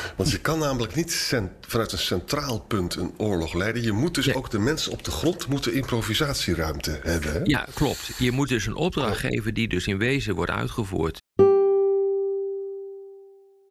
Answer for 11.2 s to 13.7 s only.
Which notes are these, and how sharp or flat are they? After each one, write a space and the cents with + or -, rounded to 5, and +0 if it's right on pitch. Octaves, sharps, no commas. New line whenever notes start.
G4 +5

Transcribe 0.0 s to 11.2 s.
Want je kan namelijk niet vanuit een centraal punt een oorlog leiden. Je moet dus Nee. ook de mensen op de grond moeten improvisatieruimte hebben. Hè? Ja, klopt. Je moet dus een opdracht geven die dus in wezen wordt uitgevoerd